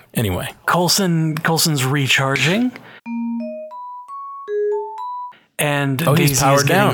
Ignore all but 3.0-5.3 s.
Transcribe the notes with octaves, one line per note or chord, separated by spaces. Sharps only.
A#3
D#5
B5
C#6
G#4
A5
B5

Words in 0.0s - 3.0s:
Anyway. Coulson Coulson's recharging,